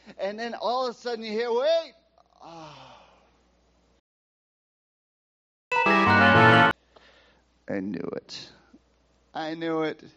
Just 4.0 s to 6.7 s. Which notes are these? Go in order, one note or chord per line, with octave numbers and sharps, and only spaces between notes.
B4 A#5 E7
G3 E4 G#4 D6 A#6
G2 A#3 D#4 F#5 C6 F#6
C#4 F4
A#2 E3 F4 A4
F6 F#7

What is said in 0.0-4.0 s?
And then all of a sudden you hear, wait! Oh,